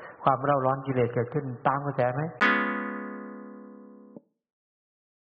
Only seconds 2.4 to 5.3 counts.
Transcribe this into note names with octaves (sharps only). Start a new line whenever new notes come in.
G#3 B3 C#4 F4